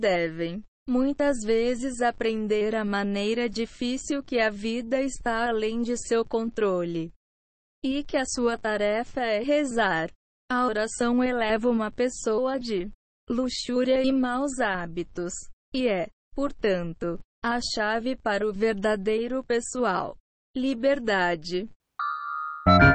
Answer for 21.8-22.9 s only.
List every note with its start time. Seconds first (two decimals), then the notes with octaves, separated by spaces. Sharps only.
21.99 D6 D#6 F6
22.67 F#2 D#5 F5 E6
22.80 D1 G1 C#3 F6 G6 A6 D7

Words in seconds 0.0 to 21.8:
devem, muitas vezes, aprender a maneira difícil que a vida está além de seu controle e que a sua tarefa é rezar. A oração eleva uma pessoa de luxúria e maus hábitos, e é, portanto, a chave para o verdadeiro pessoal. Liberdade.